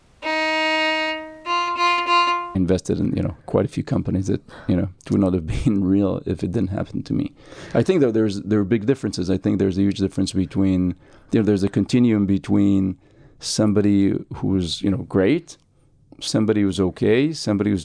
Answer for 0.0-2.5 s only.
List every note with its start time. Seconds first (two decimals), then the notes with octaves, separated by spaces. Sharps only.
0.23 D#4
1.46 F4
1.77 F4
2.07 F4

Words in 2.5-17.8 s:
invested in you know quite a few companies that you know would not have been real if it didn't happen to me. I think though there's there are big differences. I think there's a huge difference between you know there's a continuum between somebody who's you know great, somebody who's okay, somebody who's